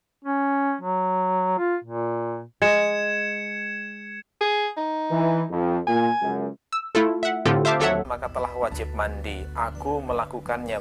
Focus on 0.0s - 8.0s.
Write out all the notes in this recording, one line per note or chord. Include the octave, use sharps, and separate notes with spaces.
C#4
F#3
F4
A#2
G#3 G#6 C#7 E7
G#4
D#4
E3
F2
A#2 G#5
C#2 F#2
E6
A3 E4 F4 A4
E5 F#5
A2 D3 C4 F4 G4 A4
C5 E5 F5 A5 D6
D#2 F#3 A4 C#5 E5 F#5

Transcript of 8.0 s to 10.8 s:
maka telah wajib mandi. Aku melakukannya